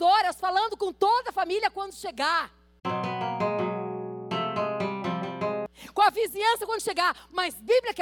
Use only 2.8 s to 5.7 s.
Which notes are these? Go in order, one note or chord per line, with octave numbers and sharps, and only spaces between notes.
B2 F#3 C4
B3
A#3
G#3
B2 F#3
C3 F3 A3
G#3
G3
C3 F3 G3
G3
G#3